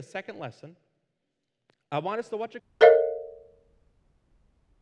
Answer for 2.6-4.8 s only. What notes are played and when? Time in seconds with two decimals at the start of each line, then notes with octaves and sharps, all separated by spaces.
2.81 A4 A#4 C#5 D#5 F5